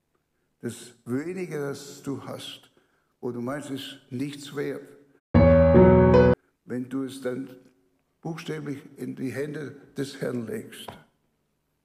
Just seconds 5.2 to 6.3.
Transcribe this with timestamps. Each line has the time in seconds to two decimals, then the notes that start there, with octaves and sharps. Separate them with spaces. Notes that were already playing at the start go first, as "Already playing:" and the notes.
5.34 E2 C#5
5.74 B2 F#3
6.14 B4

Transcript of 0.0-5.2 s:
das Wenige, das du hast, wo du meinst, ist nichts wert,